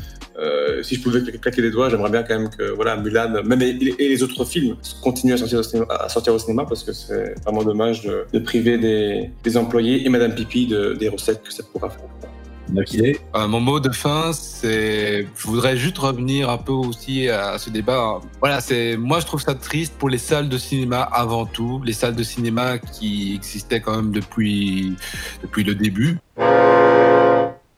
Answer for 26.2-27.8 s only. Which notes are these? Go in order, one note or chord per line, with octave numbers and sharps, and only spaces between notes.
E2 A#2 C#3 F3 C5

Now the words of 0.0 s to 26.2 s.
euh, si je pouvais claquer les doigts, j'aimerais bien quand même que voilà, Mulan, même et, les autres films, continuent à sortir au cinéma, à sortir au cinéma parce que c'est vraiment dommage de, priver des, employés et Madame Pipi de, des recettes que ça pourra faire. Euh, mon mot de fin, c'est, je voudrais juste revenir un peu aussi à ce débat. Voilà, c'est, moi je trouve ça triste pour les salles de cinéma avant tout, les salles de cinéma qui existaient quand même depuis depuis le début.